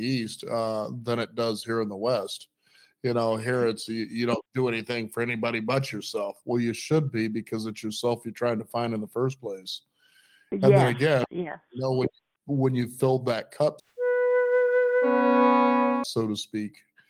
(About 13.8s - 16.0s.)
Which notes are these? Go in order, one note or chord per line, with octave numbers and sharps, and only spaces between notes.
B4
B3 C#4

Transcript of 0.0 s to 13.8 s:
east uh, than it does here in the west. You know, here it's you, you don't do anything for anybody but yourself. Well, you should be because it's yourself you're trying to find in the first place. And then again, yeah. you know when when you filled that cup,